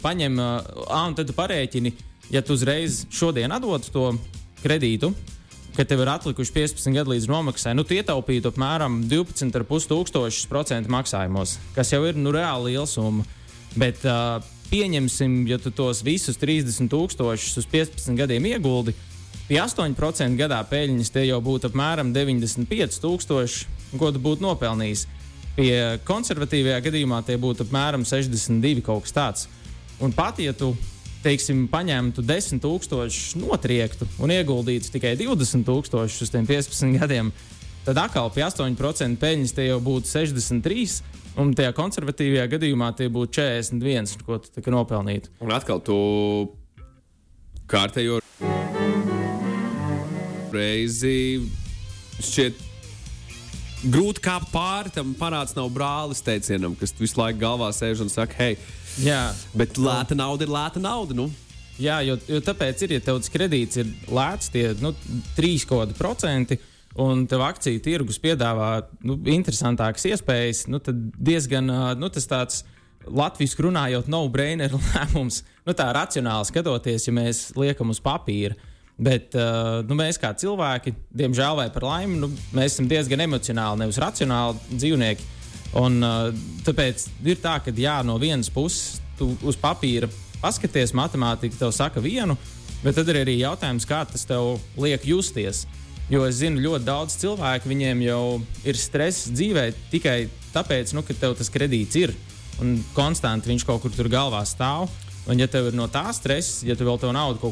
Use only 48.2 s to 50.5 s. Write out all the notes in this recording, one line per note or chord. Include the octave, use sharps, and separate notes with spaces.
G2 D#3 F#3 F#4 G#4
G#2 E3 G3 G4 A4
G#2 E3 G3 E4 F#4
A#2 G3 A#3 C4
G2 D3 G3
G#2 D#3 F#3